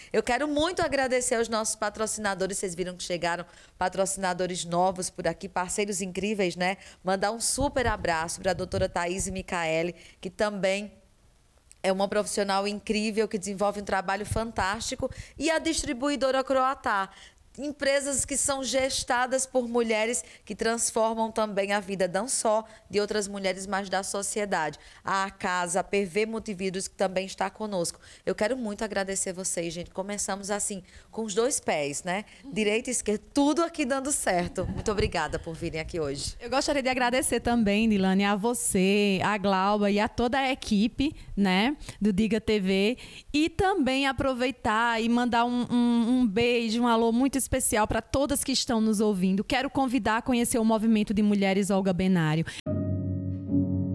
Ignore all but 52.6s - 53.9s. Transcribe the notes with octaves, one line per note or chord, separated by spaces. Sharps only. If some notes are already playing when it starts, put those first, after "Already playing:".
G1 F#2 C#3 F#3 A3 D#5
G1 F#2 C#3 F#3 A3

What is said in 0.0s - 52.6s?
Eu quero muito agradecer aos nossos patrocinadores, vocês viram que chegaram patrocinadores novos por aqui, parceiros incríveis, né? Mandar um super abraço para a doutora Thaís Micaele, que também é uma profissional incrível que desenvolve um trabalho fantástico e a distribuidora Croatá empresas que são gestadas por mulheres que transformam também a vida não só de outras mulheres, mas da sociedade. A casa, a PV Multivídeos, que também está conosco. Eu quero muito agradecer vocês, gente. Começamos assim, com os dois pés, né? Direita e esquerda, tudo aqui dando certo. Muito obrigada por virem aqui hoje. Eu gostaria de agradecer também, Nilane, a você, a Glauba e a toda a equipe, né, do Diga TV. E também aproveitar e mandar um, um, um beijo, um alô muito especial para todas que estão nos ouvindo. Quero convidar a conhecer o Movimento de Mulheres Olga Benário.